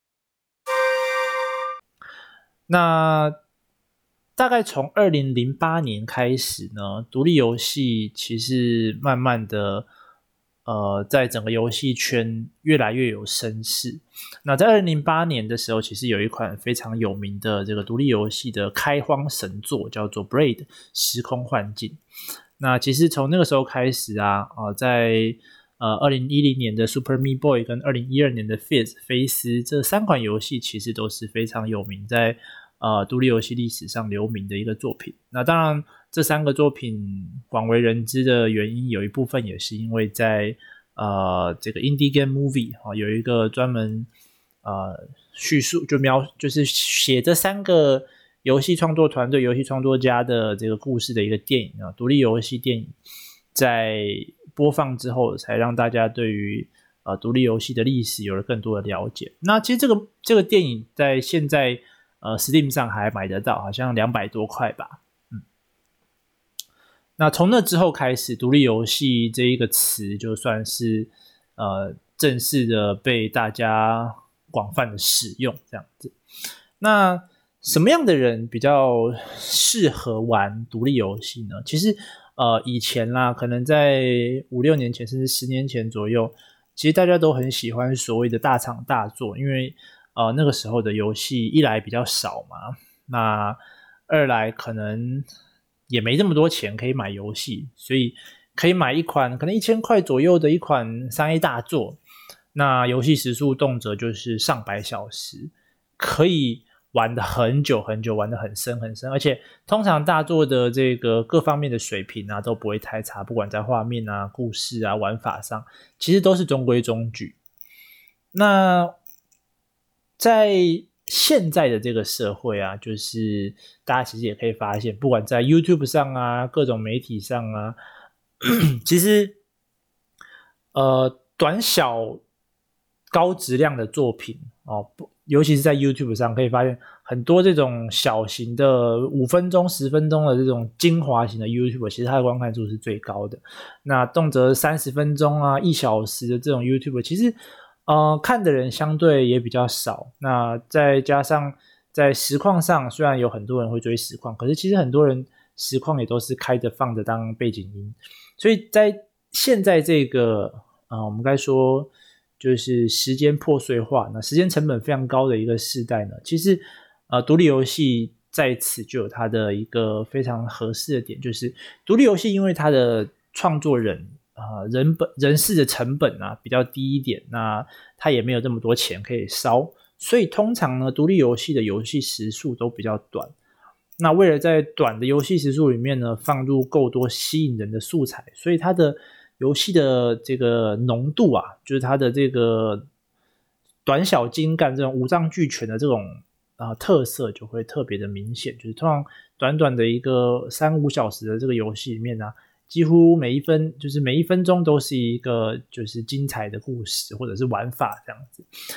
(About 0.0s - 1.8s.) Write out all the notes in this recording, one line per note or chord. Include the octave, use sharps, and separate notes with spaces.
C5 A#5 D6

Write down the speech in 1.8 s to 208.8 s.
那大概从二零零八年开始呢，独立游戏其实慢慢的。呃，在整个游戏圈越来越有声势。那在二零零八年的时候，其实有一款非常有名的这个独立游戏的开荒神作，叫做《Braid 时空幻境》。那其实从那个时候开始啊，呃，在 呃二零一零年的 Super Me Boy 跟二零一二年的 Fez 菲斯这三款游戏，其实都是非常有名，在 呃独立游戏历史上留名的一个作品。那当然。这三个作品广为人知的原因，有一部分也是因为在 呃这个 Indie Game Movie 哈、哦，有一个专门 呃叙述就描就是写这三个游戏创作团队、游戏创作家的这个故事的一个电影啊，独立游戏电影在播放之后，才让大家对于呃独立游戏的历史有了更多的了解。那其实这个这个电影在现在 呃 Steam 上还买得到，好像两百多块吧。那从那之后开始，独立游戏这一个词就算是呃正式的被大家广泛的使用这样子。那什么样的人比较适合玩独立游戏呢？其实呃以前啦，可能在五六年前甚至十年前左右，其实大家都很喜欢所谓的大厂大作，因为呃那个时候的游戏一来比较少嘛，那二来可能。也没这么多钱可以买游戏，所以 可以买一款可能一千块左右的一款三 A 大作，那游戏时速动辄就是上百小时，可以玩得很久很久，玩得很深很深，而且通常大作的这个各方面的水平啊都不会太差，不管在画面啊、故事啊、玩法上，其实都是中规中矩。那在 现在的这个社会啊，就是大家其实也可以发现，不管在 YouTube 上啊，各种媒体上啊，其实呃，短小高质量的作品哦，尤其是在 YouTube 上，可以发现很多这种小型的五分钟、十分钟的这种精华型的 YouTube，其实它的观看数是最高的。那动辄三十分钟啊、一小时的这种 YouTube，其实。呃，看的人相对也比较少。那再加上在实况上，虽然有很多人会追实况，可是其实很多人实况也都是开着放着当背景音。所以在现在这个呃，我们该说就是时间破碎化，那时间成本非常高的一个时代呢，其实呃，独立游戏在此就有它的一个非常合适的点，就是独立游戏因为它的创作人。啊，人本人事的成本啊比较低一点，那他也没有这么多钱可以烧，所以通常呢，独立游戏的游戏时数都比较短。那为了在短的游戏时数里面呢，放入够多吸引人的素材，所以它的游戏的这个浓度啊，就是它的这个短小精干这种五脏俱全的这种啊、特色就会特别的明显。就是通常短短的一个三五小时的这个游戏里面呢、几乎每一分，就是每一分钟都是一个就是精彩的故事或者是玩法这样子。